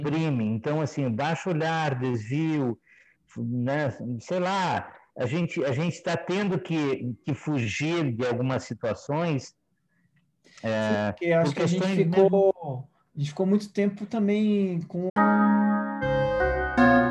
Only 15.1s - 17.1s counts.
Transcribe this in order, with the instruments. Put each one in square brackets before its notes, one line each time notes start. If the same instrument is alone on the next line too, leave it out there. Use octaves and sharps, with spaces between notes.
[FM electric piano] G#3 [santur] C#4 D#4
[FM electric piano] G#1 C#3 G6 [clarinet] C5
[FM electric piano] C2 [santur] F#4
[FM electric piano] B2 [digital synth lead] B3 [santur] F4 [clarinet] C#5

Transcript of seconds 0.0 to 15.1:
Oprime. Então, assim, baixa olhar, desvio, né? sei lá, a gente a gente está tendo que, que fugir de algumas situações. É, porque acho que a gente ficou, a gente ficou muito tempo também com um